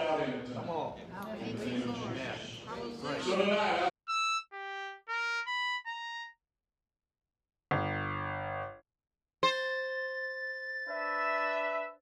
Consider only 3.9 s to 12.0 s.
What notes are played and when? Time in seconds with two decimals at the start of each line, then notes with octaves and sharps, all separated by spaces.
4.08 E6
4.53 G4
5.09 A#4
5.47 B5
5.87 A#5
7.71 G1
9.43 C5 A6
10.88 D4 B4 E5